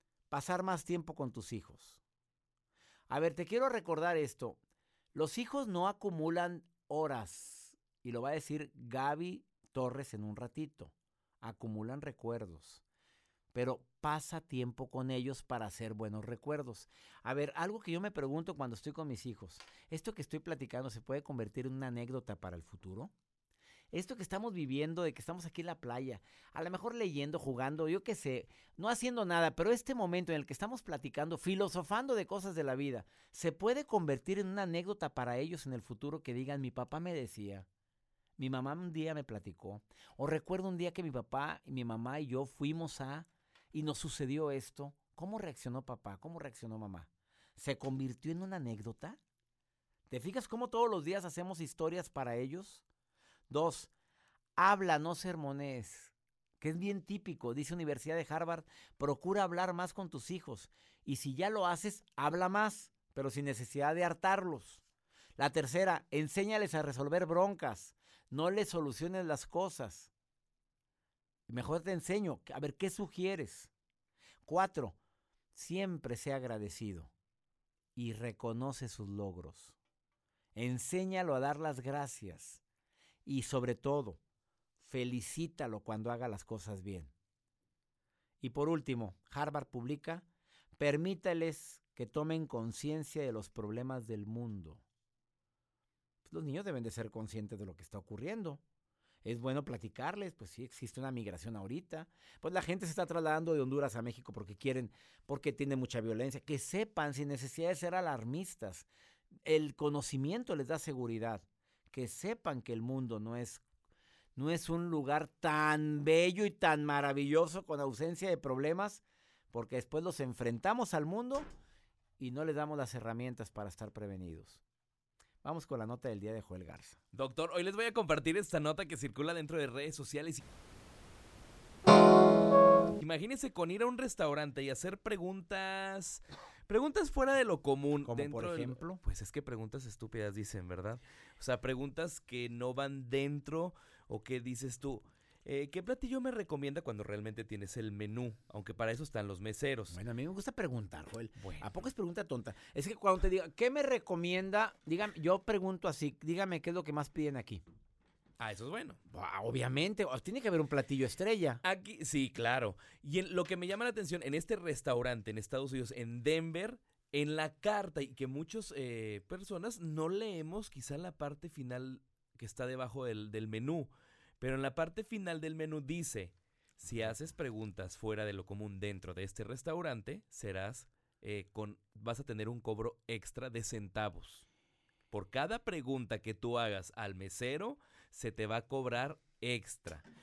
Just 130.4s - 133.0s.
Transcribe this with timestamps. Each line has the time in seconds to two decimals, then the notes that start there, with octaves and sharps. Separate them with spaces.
131.87 E3 F#3 G#3 C#4 F4 F#4
132.50 C#5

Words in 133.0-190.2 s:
Imagínense con ir a un restaurante y hacer preguntas, preguntas fuera de lo común. Como por ejemplo. pues es que preguntas estúpidas dicen, ¿verdad? O sea, preguntas que no van dentro o que dices tú. Eh, ¿Qué platillo me recomienda cuando realmente tienes el menú? Aunque para eso están los meseros. Bueno, a mí me gusta preguntar, Joel. ¿A poco es pregunta tonta? Es que cuando te diga, ¿qué me recomienda? Dígame, yo pregunto así, dígame qué es lo que más piden aquí. Ah, eso es bueno. Obviamente, tiene que haber un platillo estrella. Aquí, sí, claro. Y lo que me llama la atención, en este restaurante en Estados Unidos, en Denver, en la carta, y que muchas eh, personas no leemos quizá la parte final que está debajo del, del menú, pero en la parte final del menú dice, si haces preguntas fuera de lo común dentro de este restaurante, serás eh, con, vas a tener un cobro extra de centavos. Por cada pregunta que tú hagas al mesero, se te va a cobrar extra.